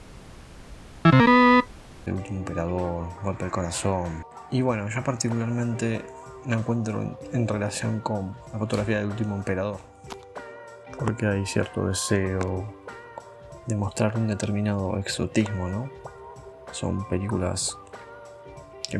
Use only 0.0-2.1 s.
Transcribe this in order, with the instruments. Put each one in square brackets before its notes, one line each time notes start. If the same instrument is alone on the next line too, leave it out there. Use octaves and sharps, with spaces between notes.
[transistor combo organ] E3
C3
A#3
B3